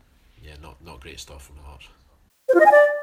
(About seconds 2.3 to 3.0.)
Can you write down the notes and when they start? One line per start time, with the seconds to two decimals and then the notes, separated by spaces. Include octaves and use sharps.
2.49 C5
2.54 F4
2.60 D#5
2.66 G#5
2.72 D5